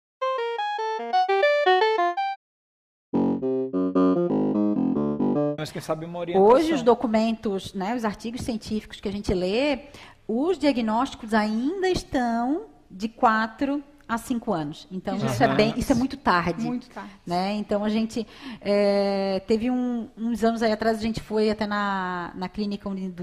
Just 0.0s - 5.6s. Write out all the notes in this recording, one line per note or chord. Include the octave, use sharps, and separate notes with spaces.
C5
A#4
G#5
A4
A#3
F#5
G4
D5
F#4
A4
F4
G5
F#1
C3
F#2
F#2
F3
G#1
G#2
F1
D2
G1
D3